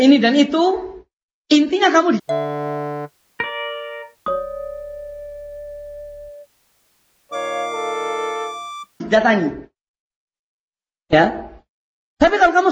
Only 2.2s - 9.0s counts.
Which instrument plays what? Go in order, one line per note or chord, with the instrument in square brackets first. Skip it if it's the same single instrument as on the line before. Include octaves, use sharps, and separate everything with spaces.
[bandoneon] D3 [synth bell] E5
[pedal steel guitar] A#4 D5
[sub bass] D1 [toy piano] C#5 D#6 [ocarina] D5
[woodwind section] A#2 D#3 F5 [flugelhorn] C#5 [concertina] D6
[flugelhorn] A4